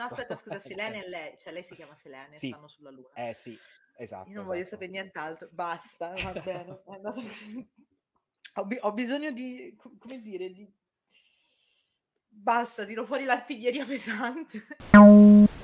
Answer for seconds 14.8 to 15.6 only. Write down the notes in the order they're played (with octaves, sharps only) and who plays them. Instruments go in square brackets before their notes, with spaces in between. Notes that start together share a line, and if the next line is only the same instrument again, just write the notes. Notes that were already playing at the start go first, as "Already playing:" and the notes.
[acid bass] G#3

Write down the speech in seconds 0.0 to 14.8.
No, aspetta, scusa, Selene e lei, cioè lei si chiama Selene, Sì. stanno sulla Luna. Eh sì, esatto. Io non voglio esatto. sapere nient'altro, basta, va bene. è andato- ho, bi- ho bisogno di, co- come dire, di... Basta, tiro fuori l'artiglieria pesante.